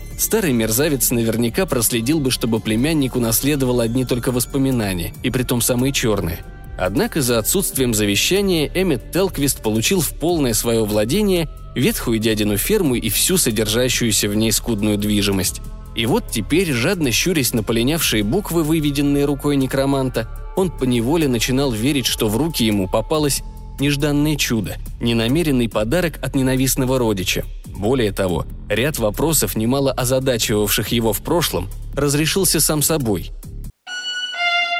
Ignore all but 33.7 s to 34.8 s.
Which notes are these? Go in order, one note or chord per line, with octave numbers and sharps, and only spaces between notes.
F#6
F5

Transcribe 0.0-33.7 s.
старый мерзавец наверняка проследил бы, чтобы племянник унаследовал одни только воспоминания, и притом самые черные– Однако за отсутствием завещания Эммет Телквист получил в полное свое владение ветхую дядину ферму и всю содержащуюся в ней скудную движимость. И вот теперь, жадно щурясь на полинявшие буквы, выведенные рукой некроманта, он поневоле начинал верить, что в руки ему попалось нежданное чудо, ненамеренный подарок от ненавистного родича. Более того, ряд вопросов, немало озадачивавших его в прошлом, разрешился сам собой–